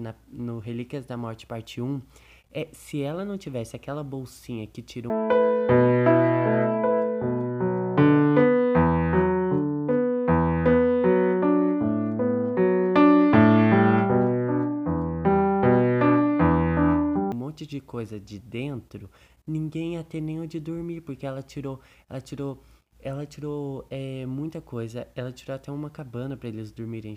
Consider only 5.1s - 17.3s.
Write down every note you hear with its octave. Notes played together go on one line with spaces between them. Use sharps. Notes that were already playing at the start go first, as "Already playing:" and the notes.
Already playing: A3 E4
B4
B2
E4
A3
B4
B2
F#3
D3
B3
E2
F#3
D3
B3
E2
B3
F#3
D4
A2
B3
F#3
D4
A2
G3
B2
D4
E2
G3
B2
D4
E2
D4
G3